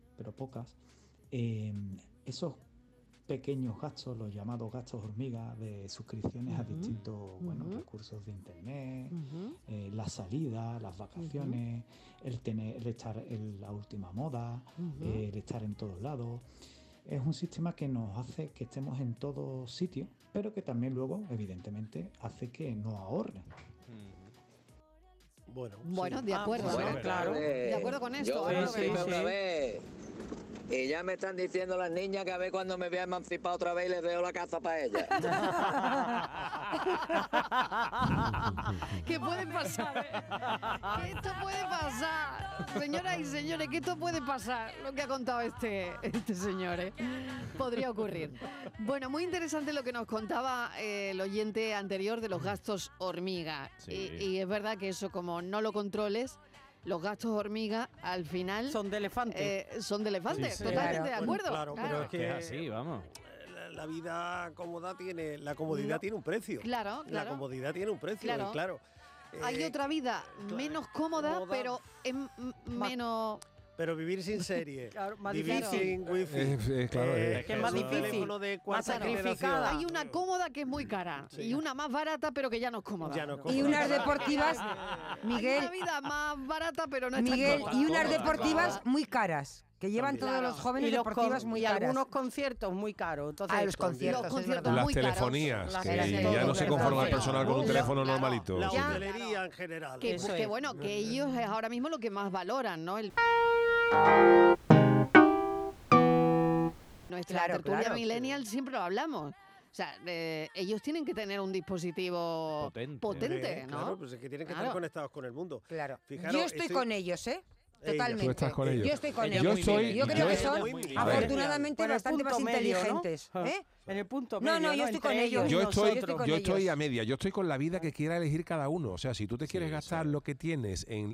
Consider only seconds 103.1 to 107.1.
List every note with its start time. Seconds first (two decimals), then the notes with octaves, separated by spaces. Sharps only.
103.17 A#4
103.91 G#2 D#3
104.05 F3 G#3 G4
104.70 C3 D#3 G#3 D#4
105.15 D#4 E4 F#4 G4
105.92 E3 B3 D6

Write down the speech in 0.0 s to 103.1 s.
pero pocas, esos pequeños gastos, los llamados gastos hormiga de suscripciones a distintos bueno, recursos de internet, eh, la salida, las vacaciones, el tener, el estar en la última moda, eh, el estar en todos lados. Es un sistema que nos hace que estemos en todos sitios, pero que también luego, evidentemente, hace que no ahorren. Bueno, bueno de acuerdo, claro. De acuerdo con esto. Yo otra vez y ya me están diciendo las niñas que a ver cuando me voy a emancipar otra vez y les veo la casa para ellas. ¿Qué puede pasar? ¿Qué esto puede pasar? Señoras y señores, que esto puede pasar. Lo que ha contado este, este señor. ¿eh? Podría ocurrir. Bueno, muy interesante lo que nos contaba eh, el oyente anterior de los gastos hormiga. y es verdad que eso como no lo controles los gastos hormiga al final son de elefante. Eh, son de elefante, totalmente de acuerdo. claro, pero es que así, vamos. La, vida cómoda tiene, la comodidad tiene un precio. Claro, La comodidad tiene un precio, claro. claro Hay eh, otra vida menos cómoda, pero es menos pero vivir sin serie, vivir sin wifi, es, claro, eh, que es más difícil, de más sacrificada. Hay una cómoda que es muy cara y una más barata pero que ya no es cómoda. Y unas deportivas, Miguel. Hay una vida más barata pero no es Miguel, y unas deportivas muy caras que llevan todos los jóvenes y deportivas muy caras. Y algunos conciertos muy caros. Entonces, ah, los conciertos, los conciertos Las telefonías, que ya no se conforma el personal con un teléfono normalito. La hotelería en general. Que, bueno, que ellos es ahora mismo lo que más valoran, ¿no? El